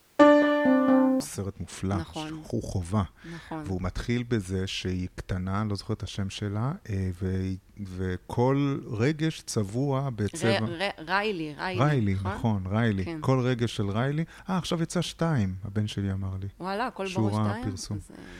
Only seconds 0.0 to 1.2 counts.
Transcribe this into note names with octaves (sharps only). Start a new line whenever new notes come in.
D4 D5
D5
C4
C4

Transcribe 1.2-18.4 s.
כל סרט מופלא, נכון. שכחו חובה. נכון. והוא מתחיל בזה שהיא קטנה, לא זוכר את השם שלה, אה, ו... וכל רגש צבוע בצבע... ר, ר, ריילי, ריילי. ריילי, נכון, נכון ריילי. כן. כל רגש של ריילי. אה, עכשיו יצא שתיים, הבן שלי אמר לי. וואלה, כל בראש שתיים? פרסום. אז,